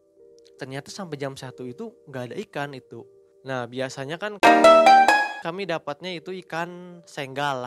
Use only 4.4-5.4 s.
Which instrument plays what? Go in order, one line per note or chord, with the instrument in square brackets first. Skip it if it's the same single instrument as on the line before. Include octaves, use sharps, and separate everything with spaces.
[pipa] G3 A#3 D#4
E5
G5
G#5